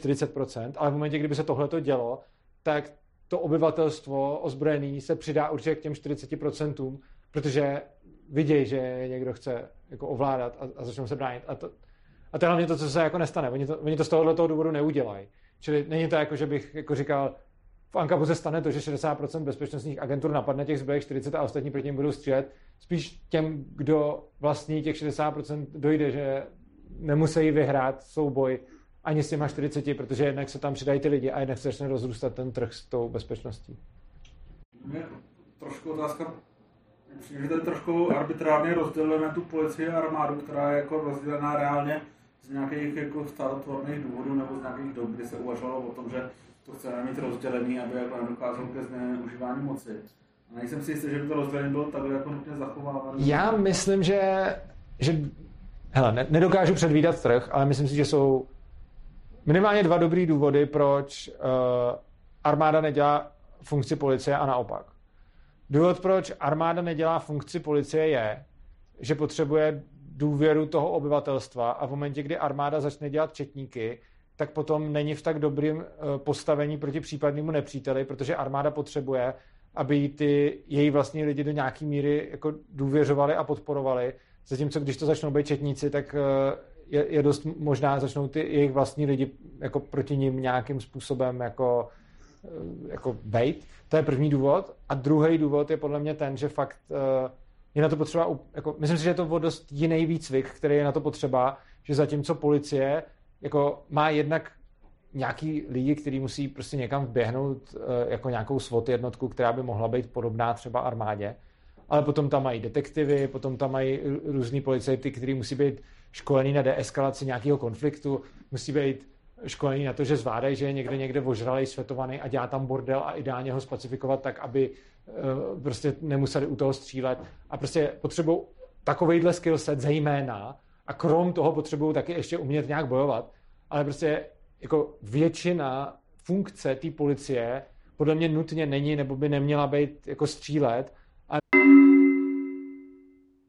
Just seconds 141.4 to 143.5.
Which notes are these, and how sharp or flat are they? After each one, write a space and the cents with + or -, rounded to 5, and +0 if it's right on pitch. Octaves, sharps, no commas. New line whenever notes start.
C#4 +0 F#4 +5